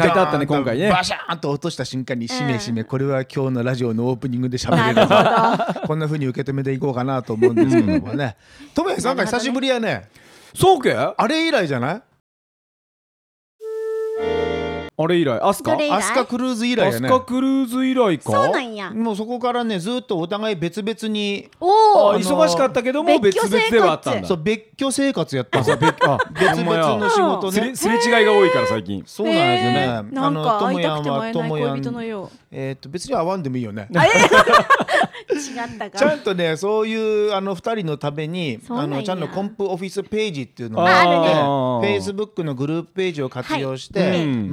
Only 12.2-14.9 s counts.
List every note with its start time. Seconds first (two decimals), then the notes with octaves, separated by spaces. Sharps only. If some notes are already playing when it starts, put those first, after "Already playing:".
13.61 A4
14.18 E2 A3 D4 A#4 F5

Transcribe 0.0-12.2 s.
書いてあったね今回ね。バシャーンと落とした瞬間にしめしめ、これは今日のラジオのオープニングで喋れるなるほど。こんな風に受け止めていこうかなと思うんですけどもね。トメさんが久しぶりやね。そうけ？ああれ以来じゃない？